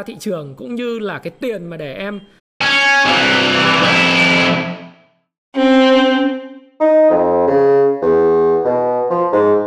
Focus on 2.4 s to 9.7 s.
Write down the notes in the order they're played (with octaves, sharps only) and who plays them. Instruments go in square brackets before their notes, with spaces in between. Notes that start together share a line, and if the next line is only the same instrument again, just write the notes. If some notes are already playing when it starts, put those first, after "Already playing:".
[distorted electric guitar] C#4
C2 E3
F2 E4
[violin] C4 [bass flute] C#4
[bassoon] D#4
F2
C#3
E2
B2
F3
G#2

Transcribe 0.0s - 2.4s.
thị trường cũng như là cái tiền mà để em